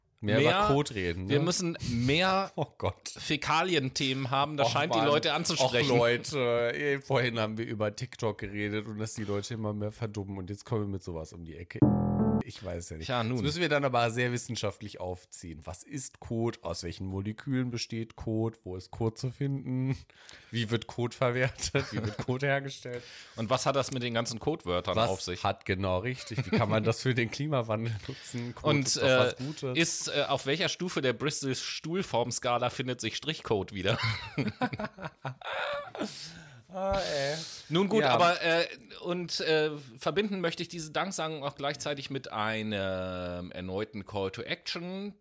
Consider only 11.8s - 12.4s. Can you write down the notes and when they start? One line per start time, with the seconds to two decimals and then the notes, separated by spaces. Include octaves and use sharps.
11.82 E1
12.19 A3